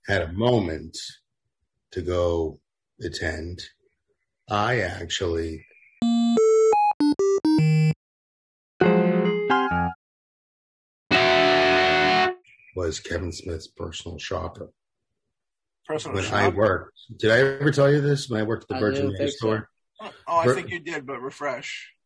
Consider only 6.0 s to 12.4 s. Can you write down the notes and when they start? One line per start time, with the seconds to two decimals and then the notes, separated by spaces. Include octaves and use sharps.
6.02 A#3
6.37 A4
6.73 G#5
7.00 D4
7.19 G4
7.45 D#4
7.59 D#3
8.81 F3 F#3 G#3 F#4 G#4 C5
9.25 G#4
9.50 C4 G4 F#5 G#5 C6 F6
9.71 F2
11.12 F#4 E5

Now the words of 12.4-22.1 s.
was Kevin Smith's personal shopper. Personal when shop? I worked. Did I ever tell you this? When I worked at the I Virgin don't Mega think so. Oh, I Ver- think you did, but refresh.